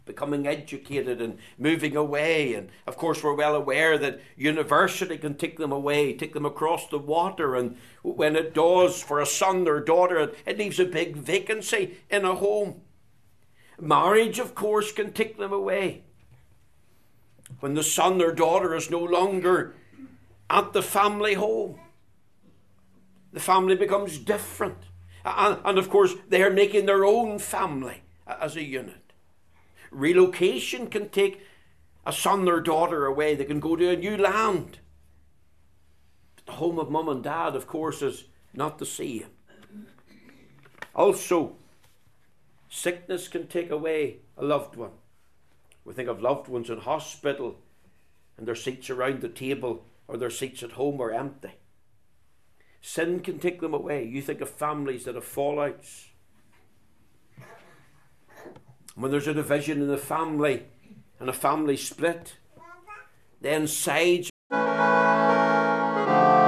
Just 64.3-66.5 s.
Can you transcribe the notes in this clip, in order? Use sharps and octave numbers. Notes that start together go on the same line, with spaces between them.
E3 A3 C#4 B4
A#4
B4
A#4
G#4
D3 F3 A3 G4